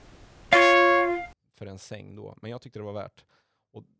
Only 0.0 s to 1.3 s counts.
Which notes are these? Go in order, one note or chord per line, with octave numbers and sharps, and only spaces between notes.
F4 C#5 F5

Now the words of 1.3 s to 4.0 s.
för en säng då. Men jag tyckte det var värt. Och